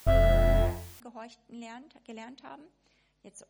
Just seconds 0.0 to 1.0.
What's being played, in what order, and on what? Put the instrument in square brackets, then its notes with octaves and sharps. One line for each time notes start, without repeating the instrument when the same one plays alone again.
[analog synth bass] E1 [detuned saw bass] F2 [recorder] E5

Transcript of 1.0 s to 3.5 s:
gehorchten lernt, gelernt haben jetzt